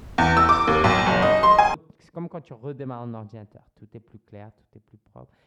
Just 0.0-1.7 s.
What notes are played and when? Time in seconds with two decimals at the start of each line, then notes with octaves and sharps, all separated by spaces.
0.18 E2
0.37 E6
0.49 D6
0.67 D#2
0.84 B1
1.06 F#1
1.22 D#5
1.43 C6
1.59 G#5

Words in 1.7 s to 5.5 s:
C'est comme quand tu redémarres un ordinateur. Tout est plus clair, tout est plus propre.